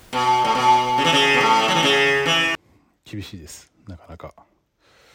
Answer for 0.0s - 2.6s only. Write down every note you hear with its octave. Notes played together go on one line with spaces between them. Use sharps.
B2
A2
B2
C#3
E3
C#3
B2
A2
A3
F#3
E3
C#3
E3